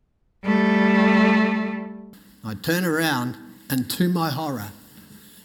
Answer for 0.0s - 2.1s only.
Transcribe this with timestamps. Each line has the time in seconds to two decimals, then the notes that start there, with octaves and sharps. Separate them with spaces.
0.45 G3 A3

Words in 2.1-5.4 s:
I turn around, and to my horror,